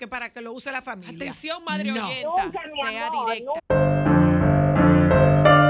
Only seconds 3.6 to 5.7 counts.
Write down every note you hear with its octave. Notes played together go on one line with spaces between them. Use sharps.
G1 C5
F2 D3
G1
F2 D3
G1 C5
D3 D5 F5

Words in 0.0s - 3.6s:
que para que lo use la familia. Atención, madre No. oyenta, Nunca, mi sea amor, directa.